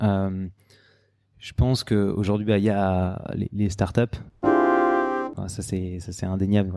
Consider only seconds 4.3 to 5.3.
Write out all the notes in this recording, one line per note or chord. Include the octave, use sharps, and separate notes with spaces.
C4 D4 E4 F4 G4 G#4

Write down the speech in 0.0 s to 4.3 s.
Euh, je pense qu'aujourd'hui, bah, il y a les, startups.